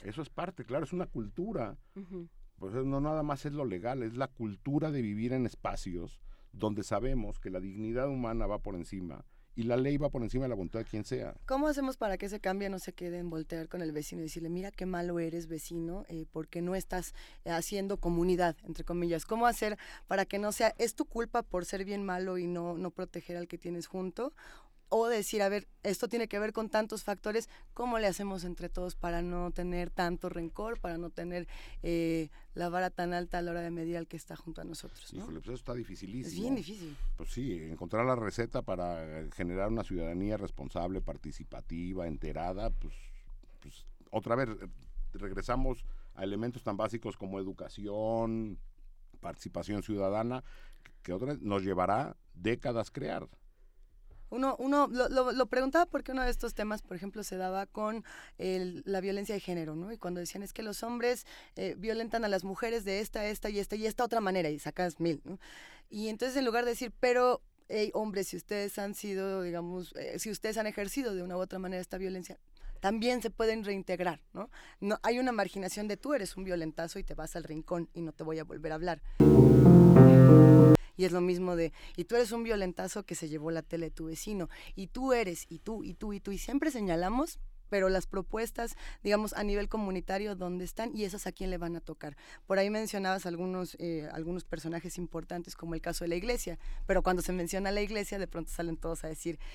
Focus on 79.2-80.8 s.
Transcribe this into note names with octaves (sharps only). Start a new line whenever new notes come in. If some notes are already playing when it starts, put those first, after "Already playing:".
Already playing: D2 D#3
C3
F3
C3
D#3
D#3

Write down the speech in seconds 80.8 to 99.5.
Y es lo mismo de y tú eres un violentazo que se llevó la tele de tu vecino y tú eres y tú y tú y tú y siempre señalamos pero las propuestas, digamos, a nivel comunitario, ¿dónde están? Y esas a quién le van a tocar. Por ahí mencionabas algunos, eh, algunos personajes importantes, como el caso de la iglesia, pero cuando se menciona la iglesia, de pronto salen todos a decir,